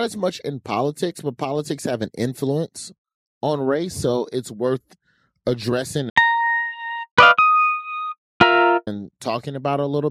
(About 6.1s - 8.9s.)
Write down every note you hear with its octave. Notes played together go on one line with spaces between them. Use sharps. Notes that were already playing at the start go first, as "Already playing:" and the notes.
A#5
B4 D5 D#5 F5
D#6
F4 A#4 E5 A#5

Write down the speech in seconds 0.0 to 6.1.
as much in politics, but politics have an influence on race, so it's worth addressing